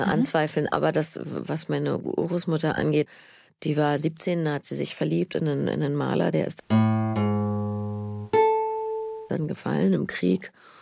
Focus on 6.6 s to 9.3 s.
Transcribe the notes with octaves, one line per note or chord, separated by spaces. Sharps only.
A2
G#2
A4